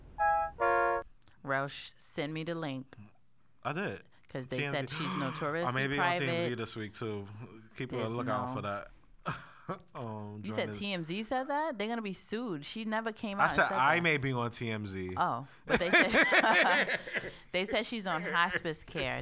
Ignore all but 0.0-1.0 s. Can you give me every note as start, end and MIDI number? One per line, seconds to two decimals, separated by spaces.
0.19 0.46 76
0.19 0.46 80
0.60 0.97 65
0.60 0.97 70
0.60 0.97 73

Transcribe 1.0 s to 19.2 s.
Roush, send me the link I did. because they said she's notoriously I may be private. on TMZ this week too. Keep a lookout no- for that. um, you said TMZ said that they're gonna be sued. She never came out. I said said I that. may be on TMZ. Oh, but they said they said she's on hospice care.